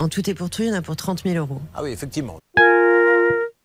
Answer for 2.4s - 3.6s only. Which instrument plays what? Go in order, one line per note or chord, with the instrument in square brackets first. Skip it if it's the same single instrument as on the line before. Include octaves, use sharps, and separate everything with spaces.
[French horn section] F4 [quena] A#4 [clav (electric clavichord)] G#5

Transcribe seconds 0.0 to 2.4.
En tout et pour tout, il y en a pour 30 000 euros. Ah oui, effectivement.